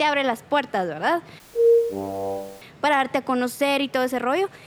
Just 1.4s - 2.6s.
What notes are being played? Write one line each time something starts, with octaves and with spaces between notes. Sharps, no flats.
A#4
G2